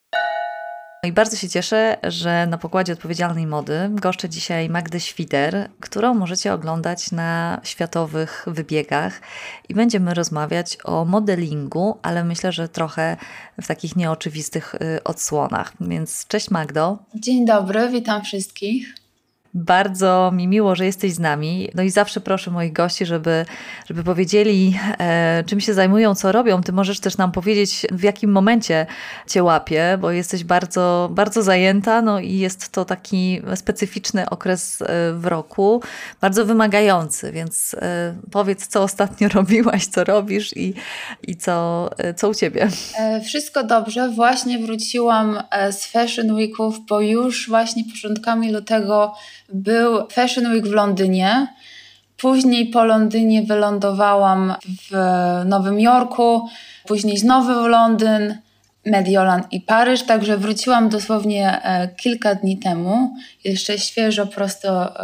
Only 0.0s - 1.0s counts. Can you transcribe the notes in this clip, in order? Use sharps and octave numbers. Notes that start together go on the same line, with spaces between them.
E5 F5 G#5 F#6